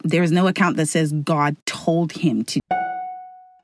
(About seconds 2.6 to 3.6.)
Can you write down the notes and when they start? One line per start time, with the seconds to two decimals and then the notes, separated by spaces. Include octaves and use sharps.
2.71 F#5